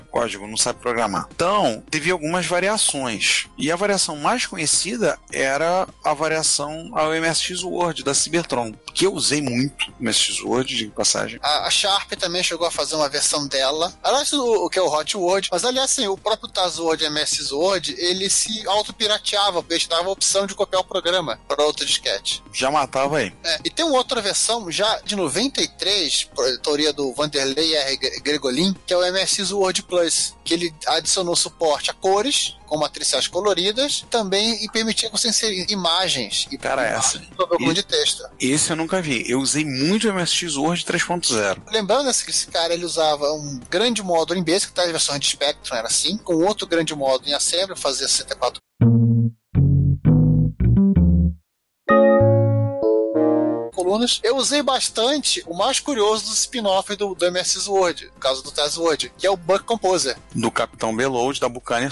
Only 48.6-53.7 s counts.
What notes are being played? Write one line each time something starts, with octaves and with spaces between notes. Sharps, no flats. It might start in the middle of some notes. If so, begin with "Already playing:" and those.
A#2 A3 A#3
F1 C#3
A1 D#3 B3
B1 A#2
G3
D#2 F3
A3 C#4 F4 C#5 D#6 A#6
A2
E4 A4
A#2 D#4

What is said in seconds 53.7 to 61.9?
colunas. Eu usei bastante o mais curioso dos spin-off do, do MSX Word, no caso do Taz Word, que é o Buck Composer. Do Capitão Beload da Buccaneer